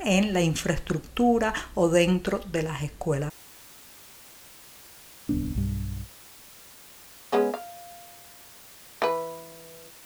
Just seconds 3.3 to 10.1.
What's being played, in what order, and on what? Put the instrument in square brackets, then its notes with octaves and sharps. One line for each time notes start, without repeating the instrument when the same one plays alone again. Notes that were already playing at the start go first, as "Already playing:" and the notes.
[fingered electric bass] D1 C2 B3 D4
B1 G2
[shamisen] G#3 B3 C#4
F5
E3 B4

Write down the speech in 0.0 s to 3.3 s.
en la infraestructura o dentro de las escuelas.